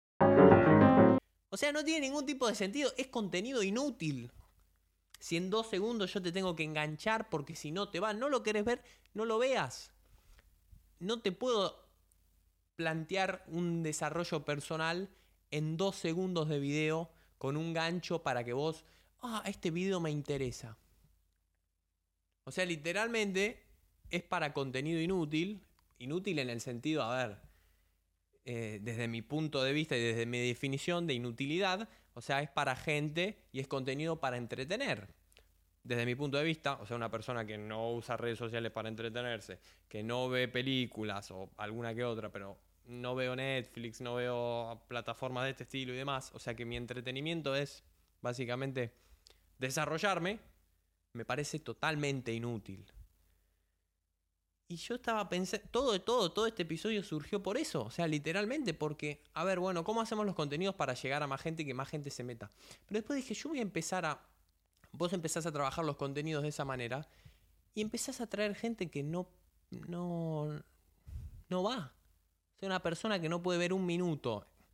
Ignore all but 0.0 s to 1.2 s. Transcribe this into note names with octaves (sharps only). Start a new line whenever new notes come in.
G#1 C#4
F#2 D3 G3
A#1
G#2 D#3
A1 C4
A2 F#3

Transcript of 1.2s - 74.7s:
O sea, no tiene ningún tipo de sentido, es contenido inútil. Si en dos segundos yo te tengo que enganchar porque si no te va, no lo querés ver, no lo veas. No te puedo plantear un desarrollo personal en dos segundos de video con un gancho para que vos, ah, este video me interesa. O sea, literalmente es para contenido inútil. Inútil en el sentido, a ver, eh, desde mi punto de vista y desde mi definición de inutilidad, o sea, es para gente y es contenido para entretener. Desde mi punto de vista, o sea, una persona que no usa redes sociales para entretenerse, que no ve películas o alguna que otra, pero no veo Netflix, no veo plataformas de este estilo y demás, o sea que mi entretenimiento es básicamente desarrollarme me parece totalmente inútil. Y yo estaba pensando, todo, todo, todo este episodio surgió por eso, o sea, literalmente, porque, a ver, bueno, ¿cómo hacemos los contenidos para llegar a más gente y que más gente se meta? Pero después dije, yo voy a empezar a, vos empezás a trabajar los contenidos de esa manera y empezás a traer gente que no, no, no va. O sea, una persona que no puede ver un minuto